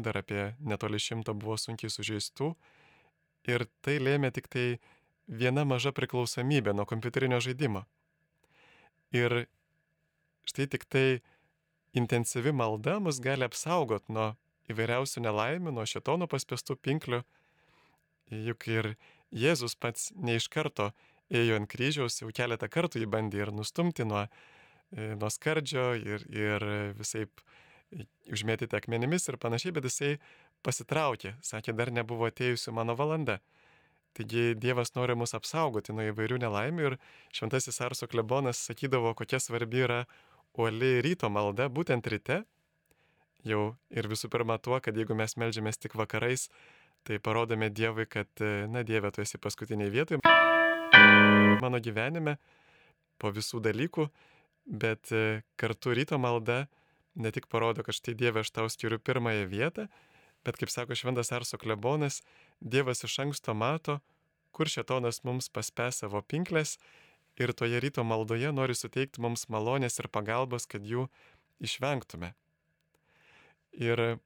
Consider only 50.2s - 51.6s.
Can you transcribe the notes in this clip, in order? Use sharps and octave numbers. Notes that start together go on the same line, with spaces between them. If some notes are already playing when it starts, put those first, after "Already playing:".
E4 D5
G#2 D#3 G3 B4 D5 G5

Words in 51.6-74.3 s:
mano gyvenime po visų dalykų, bet e, kartu ryto malda ne tik parodo, kad štai Dieve aš tau skiriu pirmąją vietą, bet kaip sako Šventas Arso klebonas, Dievas iš anksto mato, kur šetonas mums paspė savo pinklės ir toje ryto maldoje nori suteikti mums malonės ir pagalbos, kad jų išvengtume. Ir